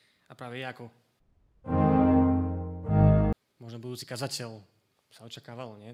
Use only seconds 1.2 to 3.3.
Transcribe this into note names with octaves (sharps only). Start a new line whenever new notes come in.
F2 D#3 G#3 C4
G#1 G#2 D#3 A#3